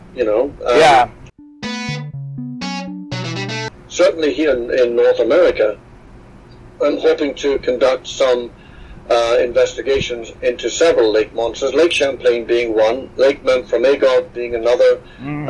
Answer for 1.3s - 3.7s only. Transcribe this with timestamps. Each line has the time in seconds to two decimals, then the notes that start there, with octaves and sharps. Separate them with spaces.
1.39 D4
1.63 A3 B3
1.88 D3
2.13 C#3
2.38 B3
2.62 F#3 C#4
2.87 D4
3.12 B2 F#3
3.25 E3
3.36 G3 D4
3.49 A3